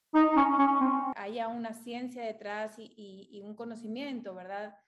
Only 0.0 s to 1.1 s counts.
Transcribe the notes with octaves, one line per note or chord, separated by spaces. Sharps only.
D#4
C#4
C#4
C4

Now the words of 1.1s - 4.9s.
haya una ciencia detrás y, y, un conocimiento, ¿verdad?